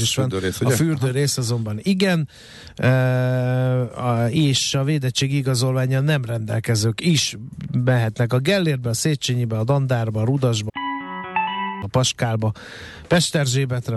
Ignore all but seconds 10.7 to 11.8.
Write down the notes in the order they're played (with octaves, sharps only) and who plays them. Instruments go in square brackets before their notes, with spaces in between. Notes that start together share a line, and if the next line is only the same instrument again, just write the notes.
[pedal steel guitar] C#4 B5
F#3
F#3
A5
G3 B5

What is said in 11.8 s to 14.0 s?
a Paskálba, Pesterzsébetre,